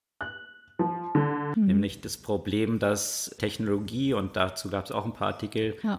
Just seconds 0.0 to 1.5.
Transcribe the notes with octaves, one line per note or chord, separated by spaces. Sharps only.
F#6
F3
D3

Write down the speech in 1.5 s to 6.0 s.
Mhm. Nämlich das Problem, dass Technologie, und dazu gab es auch ein paar Artikel, ja.